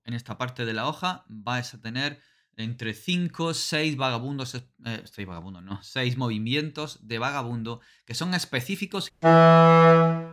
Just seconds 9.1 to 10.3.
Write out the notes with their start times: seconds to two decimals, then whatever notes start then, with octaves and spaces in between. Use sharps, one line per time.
9.25 E3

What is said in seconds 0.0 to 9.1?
En esta parte de la hoja vais a tener entre 5, 6 vagabundos, eh, 6 vagabundos, no, 6 movimientos de vagabundo que son específicos